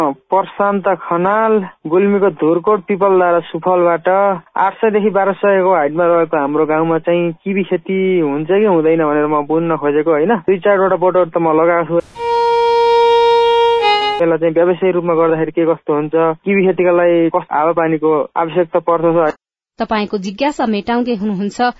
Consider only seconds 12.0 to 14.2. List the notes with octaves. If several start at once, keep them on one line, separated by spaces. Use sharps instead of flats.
A#4
G#4